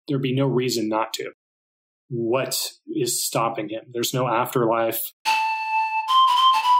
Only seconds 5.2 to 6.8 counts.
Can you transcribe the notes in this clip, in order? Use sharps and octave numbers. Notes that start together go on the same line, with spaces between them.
A5
C6
B5
C6
A5
B5